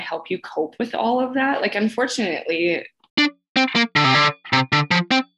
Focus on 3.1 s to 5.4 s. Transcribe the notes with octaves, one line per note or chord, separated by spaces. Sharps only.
D4
C4
A#3
D3
C3
D3
C3
D3
F3
C4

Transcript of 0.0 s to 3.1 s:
help you cope with all of that. Like, unfortunately,